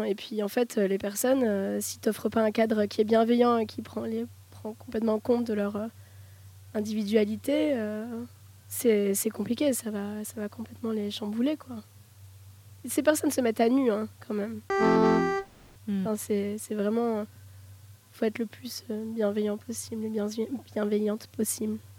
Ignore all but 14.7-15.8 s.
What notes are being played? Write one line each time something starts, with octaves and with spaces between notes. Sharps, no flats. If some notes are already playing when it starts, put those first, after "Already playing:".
Already playing: G4
F2 A3
G4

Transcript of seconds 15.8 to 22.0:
Mm. Enfin, c'est vraiment. faut être le plus bienveillant possible, et bien, bienveillante possible.